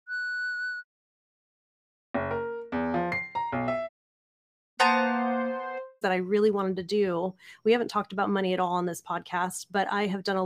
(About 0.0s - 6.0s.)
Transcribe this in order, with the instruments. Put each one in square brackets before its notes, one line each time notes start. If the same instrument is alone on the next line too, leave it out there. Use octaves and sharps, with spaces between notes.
[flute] F#6
[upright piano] F#1
A#4
E2
F3
C7
A#5
B1
E5
[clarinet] A#3 [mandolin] B3 A5 A#5 [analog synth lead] C5